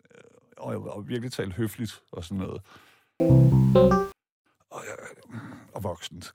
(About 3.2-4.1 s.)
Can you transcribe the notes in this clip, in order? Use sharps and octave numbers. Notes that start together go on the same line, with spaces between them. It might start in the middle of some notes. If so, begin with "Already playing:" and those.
Already playing: E3 C4
C2
C2
F#3 C4
G4